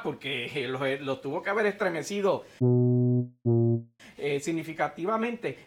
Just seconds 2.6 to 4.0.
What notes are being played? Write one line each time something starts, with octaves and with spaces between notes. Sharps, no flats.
B2
A#2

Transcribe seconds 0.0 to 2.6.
Porque los, tuvo que haber estremecido